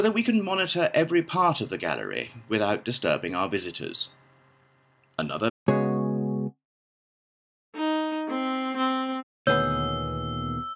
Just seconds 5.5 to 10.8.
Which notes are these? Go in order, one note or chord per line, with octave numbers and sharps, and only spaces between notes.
C#3 G#3 B3 F#4 G#4 C#5
D#4
C4
C4
D2 A#2 D#3 B3 G#4 C#5 E6